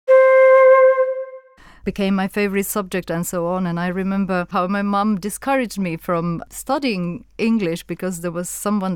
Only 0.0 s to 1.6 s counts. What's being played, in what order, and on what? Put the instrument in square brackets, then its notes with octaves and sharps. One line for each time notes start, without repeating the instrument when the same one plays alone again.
[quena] C5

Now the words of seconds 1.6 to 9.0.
became my favorite subject and so on. And I remember how my mom discouraged me from studying English because there was someone